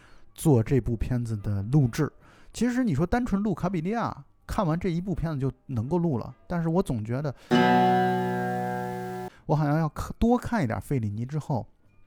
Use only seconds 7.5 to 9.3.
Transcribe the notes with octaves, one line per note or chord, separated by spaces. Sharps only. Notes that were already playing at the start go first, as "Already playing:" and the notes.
B2 F#3 A5 B5